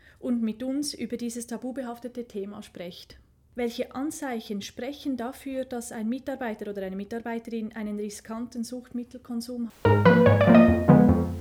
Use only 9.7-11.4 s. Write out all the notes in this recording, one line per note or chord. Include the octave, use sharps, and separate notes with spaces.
G#2 A#4
F3 A#3 B4
G#2 C#5
D5
F3 A#3
D#5
F2
D3 F3 G#3 B3
F2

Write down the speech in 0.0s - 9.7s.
und mit uns über dieses tabubehaftete Thema sprecht. Welche Anzeichen sprechen dafür, dass ein Mitarbeiter oder eine Mitarbeiterin einen riskanten Suchtmittelkonsum